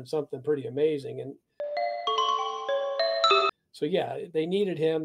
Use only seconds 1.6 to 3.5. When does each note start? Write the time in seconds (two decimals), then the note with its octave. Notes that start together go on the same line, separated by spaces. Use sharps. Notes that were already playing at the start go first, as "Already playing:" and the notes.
Already playing: D5
1.77 F5
2.07 A4 C#6
2.18 C6
2.29 C#6
2.39 G5
2.69 C#5
2.99 E5
3.24 E6
3.30 G4 D#6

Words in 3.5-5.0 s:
so, yeah, they needed him.